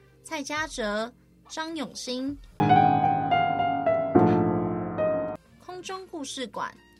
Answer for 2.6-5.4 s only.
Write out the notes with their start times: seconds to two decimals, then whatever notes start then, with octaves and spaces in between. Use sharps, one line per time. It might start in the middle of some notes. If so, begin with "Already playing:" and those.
Already playing: A#1 G#2 D#3 G#3 G#5
2.69 F#5
2.76 G5
3.04 G5
3.31 F5
3.59 F5
3.86 E5
4.15 A#1 G#2 F3 A3
4.98 D#5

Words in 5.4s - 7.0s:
空中故事馆，